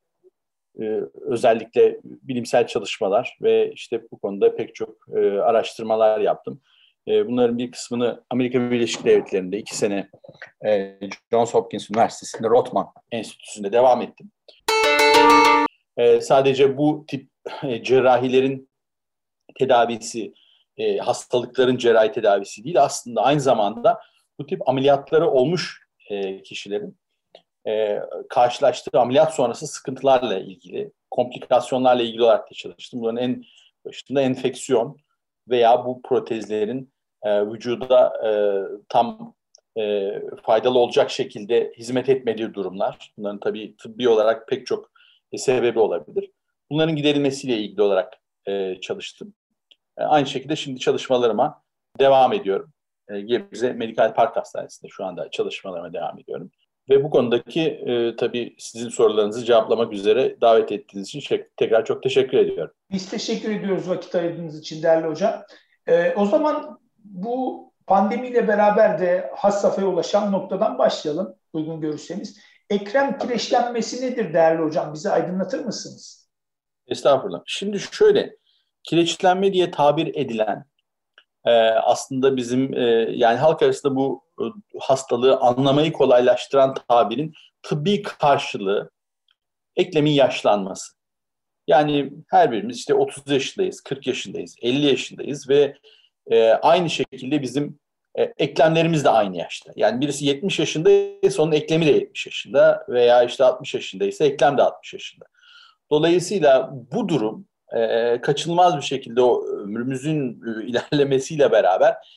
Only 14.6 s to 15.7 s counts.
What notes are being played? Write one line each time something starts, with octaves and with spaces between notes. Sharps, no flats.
A4
D4
A4
D4 A#4
A4
D4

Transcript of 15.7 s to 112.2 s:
E, sadece bu tip cerrahilerin tedavisi, hastalıkların cerrahi tedavisi değil aslında aynı zamanda bu tip ameliyatları olmuş kişilerin karşılaştığı ameliyat sonrası sıkıntılarla ilgili, komplikasyonlarla ilgili olarak da çalıştım. Bunların en başında enfeksiyon veya bu protezlerin e, vücuda e, tam e, faydalı olacak şekilde hizmet etmediği durumlar. Bunların tabii tıbbi olarak pek çok e, sebebi olabilir. Bunların giderilmesiyle ilgili olarak e, çalıştım. E, aynı şekilde şimdi çalışmalarıma devam ediyorum. E, Gebze Medikal Park Hastanesi'nde şu anda çalışmalarıma devam ediyorum. Ve bu konudaki e, tabii sizin sorularınızı cevaplamak üzere davet ettiğiniz için tekrar çok teşekkür ediyorum. Biz teşekkür ediyoruz vakit ayırdığınız için değerli hocam. E, o zaman bu pandemiyle beraber de has safhaya ulaşan noktadan başlayalım uygun görürseniz. Ekrem kireçlenmesi nedir değerli hocam? Bize aydınlatır mısınız? Estağfurullah. Şimdi şöyle, kireçlenme diye tabir edilen e, aslında bizim e, yani halk arasında bu e, hastalığı anlamayı kolaylaştıran tabirin tıbbi karşılığı eklemin yaşlanması. Yani her birimiz işte 30 yaşındayız, 40 yaşındayız, 50 yaşındayız ve e, aynı şekilde bizim e, eklemlerimiz de aynı yaşta. Yani birisi 70 yaşındaysa onun eklemi de 70 yaşında veya işte 60 yaşındaysa eklem de 60 yaşında. Dolayısıyla bu durum e, kaçınılmaz bir şekilde o ömrümüzün e, ilerlemesiyle beraber